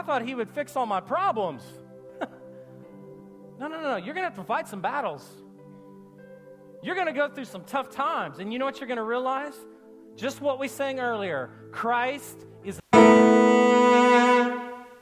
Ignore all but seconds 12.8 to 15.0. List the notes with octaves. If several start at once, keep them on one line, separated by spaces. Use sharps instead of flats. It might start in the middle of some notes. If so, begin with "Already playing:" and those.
A3 B3 E4 A#4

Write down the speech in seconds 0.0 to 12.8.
thought he would fix all my problems. No, no, no, no. You're going to have to fight some battles. You're going to go through some tough times. And you know what you're going to realize? Just what we sang earlier Christ is